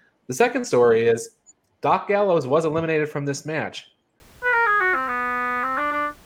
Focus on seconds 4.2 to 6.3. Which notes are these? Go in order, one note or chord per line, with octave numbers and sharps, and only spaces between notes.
B4
A#4
G#4
F#4
C4
B3
C4
D4
D4